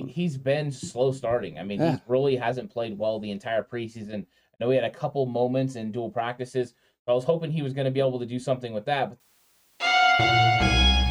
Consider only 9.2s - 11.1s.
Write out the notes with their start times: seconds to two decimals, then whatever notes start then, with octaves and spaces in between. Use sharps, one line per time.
9.80 F5 F#5
10.19 A#2 F5 F#5
10.60 C2 G#5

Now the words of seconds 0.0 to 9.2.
he, he's been slow starting. I mean, Yeah. he really hasn't played well the entire preseason. I know he had a couple moments in dual practices. I was hoping he was going to be able to do something with that, but